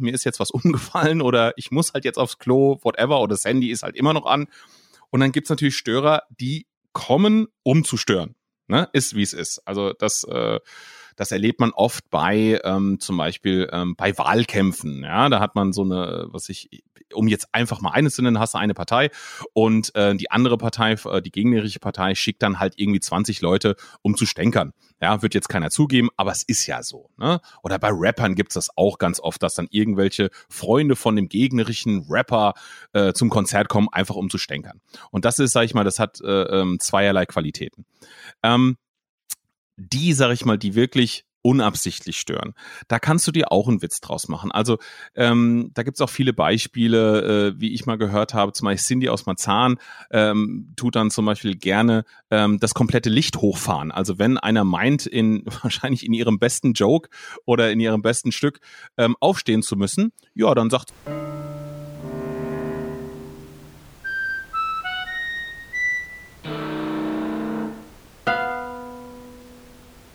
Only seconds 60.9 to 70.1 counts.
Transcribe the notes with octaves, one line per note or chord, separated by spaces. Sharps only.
D3 D#4
D#2 C3
G6
E6
F#5
A#6
B6
D#3 A3
B3 F5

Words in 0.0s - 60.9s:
mir ist jetzt was umgefallen oder ich muss halt jetzt aufs Klo, whatever, oder das Handy ist halt immer noch an. Und dann gibt's natürlich Störer, die kommen, um zu stören. Ne? Ist, wie es ist. Also das, äh, das erlebt man oft bei ähm, zum Beispiel ähm, bei Wahlkämpfen. Ja, da hat man so eine, was ich, um jetzt einfach mal eines zu nennen, hast du eine Partei und äh, die andere Partei, äh, die gegnerische Partei, schickt dann halt irgendwie 20 Leute, um zu stänkern. Ja, wird jetzt keiner zugeben, aber es ist ja so. Ne? Oder bei Rappern gibt's das auch ganz oft, dass dann irgendwelche Freunde von dem gegnerischen Rapper äh, zum Konzert kommen, einfach um zu stänkern. Und das ist, sag ich mal, das hat äh, ähm, zweierlei Qualitäten. Ähm, die, sag ich mal, die wirklich unabsichtlich stören. Da kannst du dir auch einen Witz draus machen. Also ähm, da gibt's auch viele Beispiele, äh, wie ich mal gehört habe, zum Beispiel Cindy aus Marzahn ähm, tut dann zum Beispiel gerne ähm, das komplette Licht hochfahren. Also wenn einer meint, in wahrscheinlich in ihrem besten Joke oder in ihrem besten Stück ähm, aufstehen zu müssen, ja, dann sagt